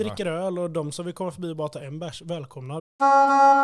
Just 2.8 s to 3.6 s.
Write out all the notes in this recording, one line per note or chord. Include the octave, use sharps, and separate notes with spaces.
C#4
C#4